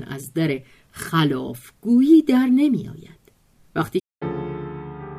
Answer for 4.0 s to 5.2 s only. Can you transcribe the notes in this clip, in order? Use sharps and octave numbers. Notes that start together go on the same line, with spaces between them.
D2 C#3 F3 A4
G4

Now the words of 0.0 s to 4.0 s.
از در خلاف گویی در نمی آید. وقتی